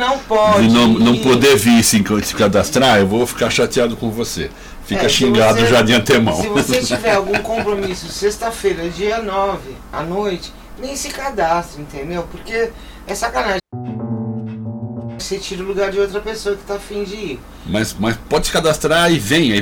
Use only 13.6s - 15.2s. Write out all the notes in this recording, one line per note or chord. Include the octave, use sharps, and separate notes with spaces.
B2
A2
A#2
A2
A#2
B2
A#2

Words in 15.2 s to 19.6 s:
você tira o lugar de outra pessoa que tá afim de ir. mas, mas pode se cadastrar e venha e